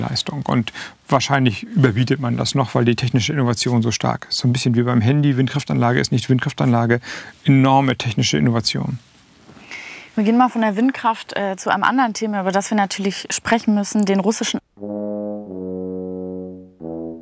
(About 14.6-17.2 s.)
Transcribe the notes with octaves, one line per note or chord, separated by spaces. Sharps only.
G#2
F#2
E2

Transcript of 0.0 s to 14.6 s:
Leistung. Und wahrscheinlich überbietet man das noch, weil die technische Innovation so stark ist. So ein bisschen wie beim Handy, Windkraftanlage ist nicht Windkraftanlage, enorme technische Innovation. Wir gehen mal von der Windkraft äh, zu einem anderen Thema, über das wir natürlich sprechen müssen, den russischen